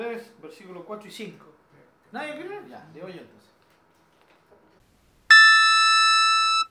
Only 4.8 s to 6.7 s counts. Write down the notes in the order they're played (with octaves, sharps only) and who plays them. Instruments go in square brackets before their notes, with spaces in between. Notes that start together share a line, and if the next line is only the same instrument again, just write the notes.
[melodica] E6 [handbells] A6